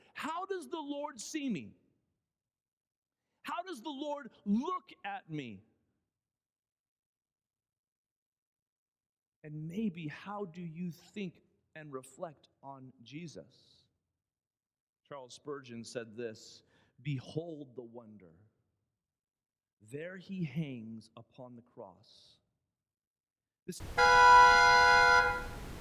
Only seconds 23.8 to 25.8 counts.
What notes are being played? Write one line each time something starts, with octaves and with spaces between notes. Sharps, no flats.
B4 F5 G#5 B5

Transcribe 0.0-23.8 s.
how does the Lord see me? How does the Lord look at me? And maybe how do you think and reflect on Jesus? Charles Spurgeon said this Behold the wonder. There he hangs upon the cross. This